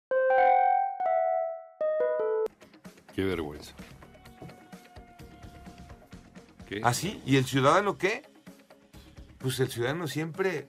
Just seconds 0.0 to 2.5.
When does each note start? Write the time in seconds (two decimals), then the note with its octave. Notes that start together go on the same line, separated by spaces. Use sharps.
0.11 C5
0.30 G5
0.38 F#5
0.46 G5
1.00 F#5
1.06 E5
1.81 D#5
2.00 B4
2.20 A4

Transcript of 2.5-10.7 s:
Qué vergüenza. ¿Qué? ¿Así? ¿Y el ciudadano qué? Pues el ciudadano siempre,